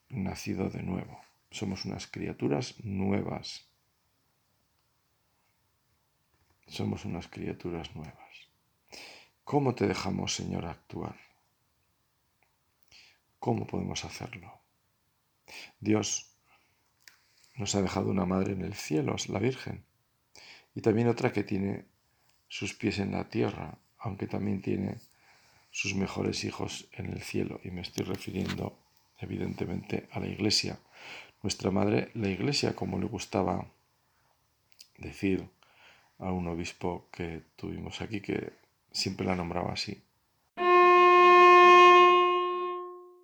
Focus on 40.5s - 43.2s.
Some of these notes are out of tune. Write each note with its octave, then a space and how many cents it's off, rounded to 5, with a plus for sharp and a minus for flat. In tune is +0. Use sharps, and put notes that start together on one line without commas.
F4 +35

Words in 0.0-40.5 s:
nacido de nuevo, somos unas criaturas nuevas. Somos unas criaturas nuevas. ¿Cómo te dejamos, Señor, actuar? ¿Cómo podemos hacerlo? Dios nos ha dejado una madre en el cielo, la Virgen, y también otra que tiene sus pies en la tierra, aunque también tiene sus mejores hijos en el cielo. Y me estoy refiriendo evidentemente a la Iglesia. Nuestra madre, la Iglesia, como le gustaba decir a un obispo que tuvimos aquí, que siempre la nombraba así.